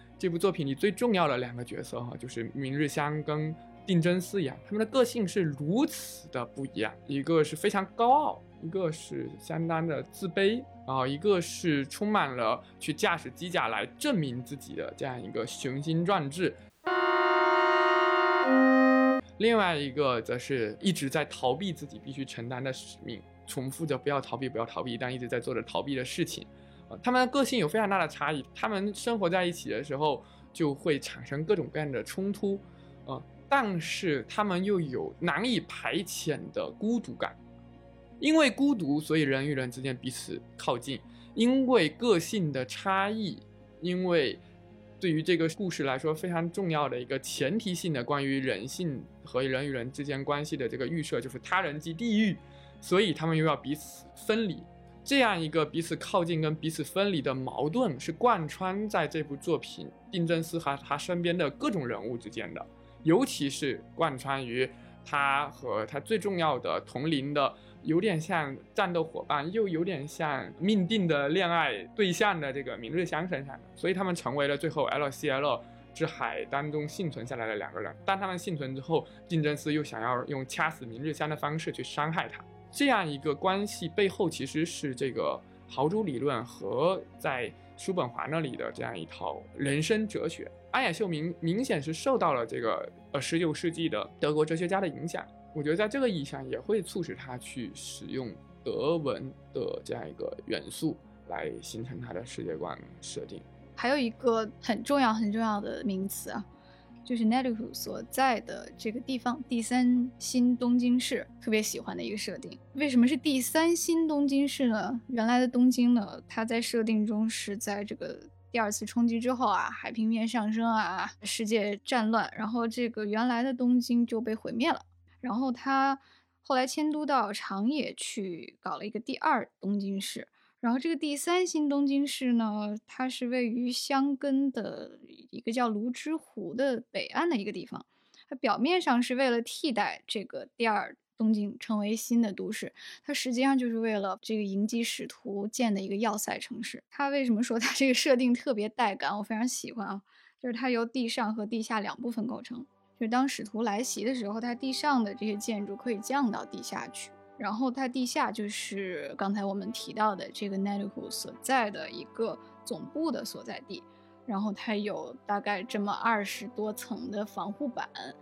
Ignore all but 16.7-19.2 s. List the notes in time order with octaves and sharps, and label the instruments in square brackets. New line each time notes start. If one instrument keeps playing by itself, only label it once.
[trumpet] D#4 [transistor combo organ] F4 F#4
[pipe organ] C4 [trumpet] D#5